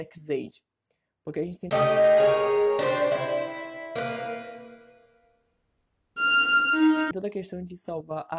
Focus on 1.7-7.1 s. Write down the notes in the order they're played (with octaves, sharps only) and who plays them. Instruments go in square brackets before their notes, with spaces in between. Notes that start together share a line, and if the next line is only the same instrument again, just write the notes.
[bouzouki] A3 D#4 G4 D#5
G#4 A#4 C#5
D4 G4 C5
E4
A#3 B4
[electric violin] F6
D#4